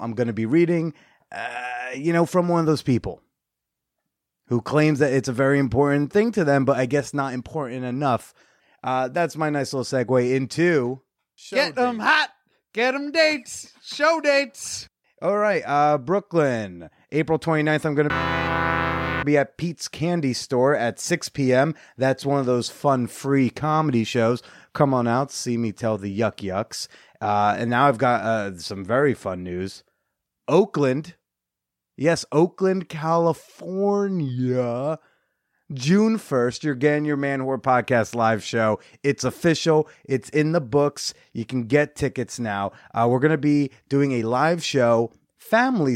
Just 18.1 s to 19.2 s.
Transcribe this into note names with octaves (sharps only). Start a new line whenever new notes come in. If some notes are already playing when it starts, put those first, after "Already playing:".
Already playing: E2 C3 E3 B4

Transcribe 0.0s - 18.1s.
I'm going to be reading, uh, you know, from one of those people who claims that it's a very important thing to them, but I guess not important enough. Uh, that's my nice little segue into show Get them hot. Get them dates. Show dates. All right, uh, Brooklyn, April 29th, I'm going to